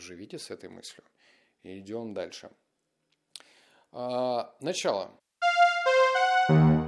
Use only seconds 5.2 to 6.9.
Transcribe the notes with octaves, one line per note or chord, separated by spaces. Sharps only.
F5
C5
F#5
D#2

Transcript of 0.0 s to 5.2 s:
Живите с этой мыслью. И идем дальше. А, начало.